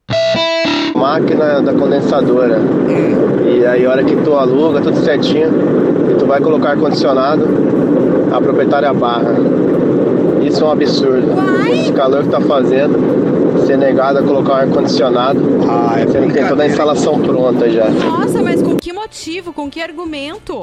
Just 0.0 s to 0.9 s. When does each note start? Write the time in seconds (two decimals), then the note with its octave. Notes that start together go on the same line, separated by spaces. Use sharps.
0.10 B1 E5
0.36 E4
0.65 D4 E4